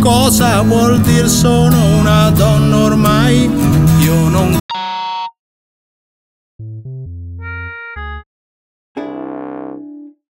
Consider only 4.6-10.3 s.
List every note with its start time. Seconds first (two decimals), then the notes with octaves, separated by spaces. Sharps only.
4.71 F#5 A#5
6.59 A2
6.85 C3
7.06 F2
7.41 A#4
7.96 D2 G#4
8.97 C2 D4 E4 G#4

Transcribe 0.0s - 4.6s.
cosa vuol dire sono una donna ormai. Io non